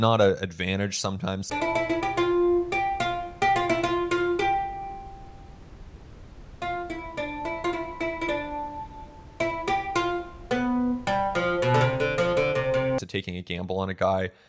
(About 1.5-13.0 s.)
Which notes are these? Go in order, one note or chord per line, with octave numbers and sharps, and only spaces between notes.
D4
E4
E4
E4
G4
F4
G4
F4
G4
F4
E4
F4
F4
G4
F4
E4
D4
E4
F4
E4
E4
E4
D4
E4
G4
F4
B3
G3
F3
B2
D3
C3
D3
F3
D3
C3
C3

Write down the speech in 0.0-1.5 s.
not an advantage sometimes